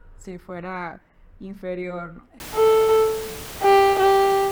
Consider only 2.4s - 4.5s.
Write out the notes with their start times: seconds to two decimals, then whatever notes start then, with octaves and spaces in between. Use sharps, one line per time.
2.55 A4
3.63 G4
4.00 G4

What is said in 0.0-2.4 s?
si fuera inferior.